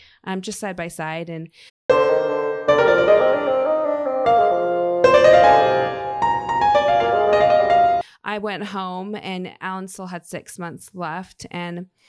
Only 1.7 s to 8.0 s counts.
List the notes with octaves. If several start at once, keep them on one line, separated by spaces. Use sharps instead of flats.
D3 C5
D#3
D3
D3 D5
G3 A#4
F3 D5
D5
G#3 D#5
C4
D4
C4
D#4
D4
C4
A#3 F5
G#3
F3
C5
D5
D#5
F5
D3 G#5
C3
A#5
A#5
G#5
D5
F5
A#2 F5
G#3
G#3
D#5
F5
D#5
G3
F5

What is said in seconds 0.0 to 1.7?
um, just side by side and